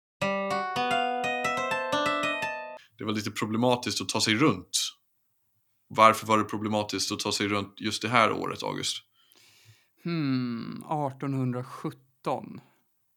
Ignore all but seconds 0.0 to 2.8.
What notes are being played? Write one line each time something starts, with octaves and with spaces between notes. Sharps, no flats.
G3
F#4
B3
F5
D#5
E5
C5
A5
D4
E5
D#5
A5